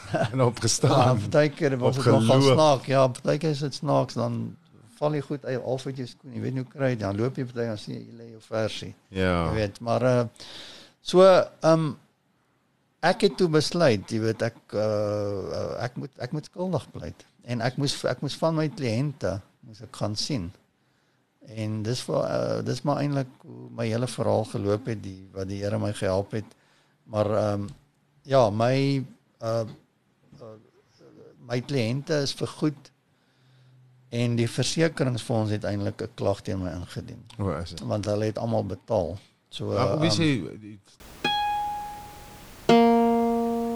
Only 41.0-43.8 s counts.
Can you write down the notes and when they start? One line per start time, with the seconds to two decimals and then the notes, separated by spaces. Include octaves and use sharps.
41.25 G#5
42.69 A#3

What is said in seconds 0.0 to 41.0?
En opgestaan. ja, baie keer was dit nogal snaaks. Ja, baie keer is dit snaaks dan val jy goed uit al wat jy skoen, jy weet nie hoe kry dan loop jy party dan sien jy lê jou versie. Ja. Jy weet, maar uh so ehm um, ek het toe besluit, jy weet ek uh ek moet ek moet skuldig pleit en ek moes ek moes van my kliënte moes ek gaan sien. En dis vir uh, dis maar eintlik hoe my hele verhaal geloop het die wat die Here my gehelp het. Maar ehm um, ja, my uh, uh my kliënte is vir goed en die versekeringsfonds het eintlik 'n klag teen my ingedien. O, is dit? Want hulle het almal betaal. So ja, die, um, die